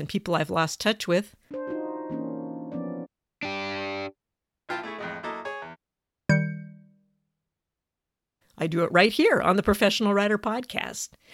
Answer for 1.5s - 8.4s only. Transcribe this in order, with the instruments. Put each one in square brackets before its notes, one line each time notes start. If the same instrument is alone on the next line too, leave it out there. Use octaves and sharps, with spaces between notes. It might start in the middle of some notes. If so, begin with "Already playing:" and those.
[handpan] D4 C5
D4 D#4 F4 F#4
E3 A#3 C#4 D4
F3 B3 C#4 D5
[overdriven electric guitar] D4 G4
[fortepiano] B1 E4 F4 G5 A5
A3 E4 G#4 C#6
F2 A2 G#3
F#3 A#3 E4 A4 D#5
G#4 C#5 G#5
E2
[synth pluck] D#3 G3 G6 C#7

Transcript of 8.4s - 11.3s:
I do it right here on the Professional Writer Podcast.